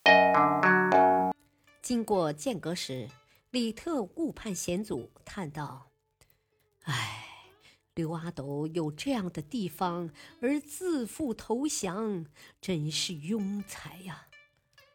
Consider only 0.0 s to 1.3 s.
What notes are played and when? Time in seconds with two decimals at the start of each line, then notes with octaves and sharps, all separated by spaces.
0.06 F#2 D#5
0.34 D3
0.63 F#3
0.92 F#2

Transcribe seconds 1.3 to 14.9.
经过间隔时，李特顾盼险阻，叹道。唉，刘阿斗有这样的地方而自负投降，真是庸才呀！